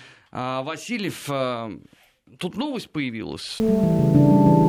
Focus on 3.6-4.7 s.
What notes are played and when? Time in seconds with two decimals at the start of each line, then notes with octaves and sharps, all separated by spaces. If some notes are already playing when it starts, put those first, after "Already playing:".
Already playing: A3
3.69 G3
3.83 E3
3.99 C#3
4.15 C#3 D4
4.31 G3
4.46 E3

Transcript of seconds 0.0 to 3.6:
а, Васильев. Тут новость появилась.